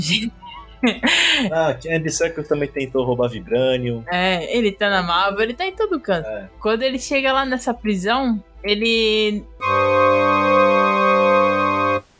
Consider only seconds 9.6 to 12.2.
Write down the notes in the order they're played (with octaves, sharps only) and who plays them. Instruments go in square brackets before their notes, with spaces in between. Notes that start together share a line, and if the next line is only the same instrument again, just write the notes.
[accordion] G2 C5 C#6 D#6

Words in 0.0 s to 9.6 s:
gente? Ah, Andy Serkis também tentou roubar Vibranium. É, ele tá na Marvel, ele tá em todo canto. É. Quando ele chega lá nessa prisão, ele